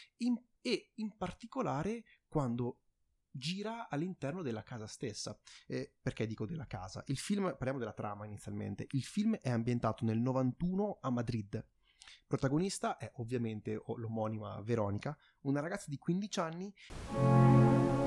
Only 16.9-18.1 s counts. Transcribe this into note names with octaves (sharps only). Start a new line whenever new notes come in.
C3 F3 A3 C#4